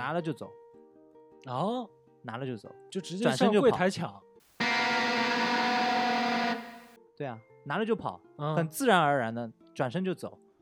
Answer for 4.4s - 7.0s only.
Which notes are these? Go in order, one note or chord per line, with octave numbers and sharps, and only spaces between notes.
A#3 B3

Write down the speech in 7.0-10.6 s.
对啊，拿了就跑，嗯很自然而然的转身就走。